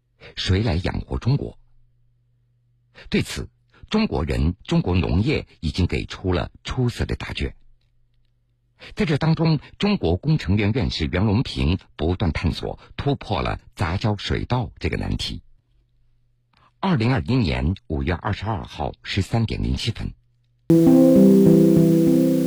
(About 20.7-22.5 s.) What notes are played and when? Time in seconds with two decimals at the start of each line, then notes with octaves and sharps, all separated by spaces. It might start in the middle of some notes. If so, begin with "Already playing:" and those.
Already playing: E3
20.87 C4
21.16 G3
21.46 E3
21.76 E3
22.07 C4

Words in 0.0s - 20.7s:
谁来养活中国？对此，中国人、中国农业已经给出了出色的答卷。在这当中，中国工程院院士袁隆平不断探索，突破了杂交水稻这个难题。二零二一年五月二十二号十三点零七分，